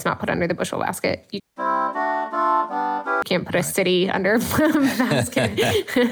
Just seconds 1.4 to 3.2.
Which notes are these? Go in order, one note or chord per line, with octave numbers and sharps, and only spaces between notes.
G3 C4 E4
A3 D4 F#4
A3 D4 F4 A4
G3 B3 D4
C#4 E4 G4 B4